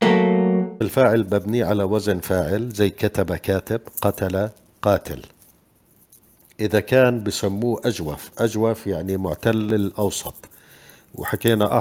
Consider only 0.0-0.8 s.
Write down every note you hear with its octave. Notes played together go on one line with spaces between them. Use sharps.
F#3 A3 A#3